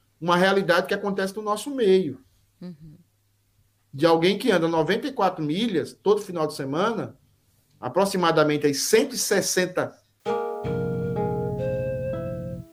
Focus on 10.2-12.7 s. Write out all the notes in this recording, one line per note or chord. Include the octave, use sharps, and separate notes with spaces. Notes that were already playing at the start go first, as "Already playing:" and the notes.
G#3 A#3 A#4
F1 A#1 G2 A#4
G#3
C5
E4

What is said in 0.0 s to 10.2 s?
uma realidade que acontece no nosso meio. Uhum. De alguém que anda 94 milhas todo final de semana, aproximadamente aí 160,